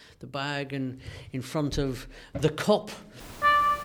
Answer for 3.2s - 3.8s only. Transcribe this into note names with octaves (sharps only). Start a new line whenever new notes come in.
D5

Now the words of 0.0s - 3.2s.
the bag and in front of the Kop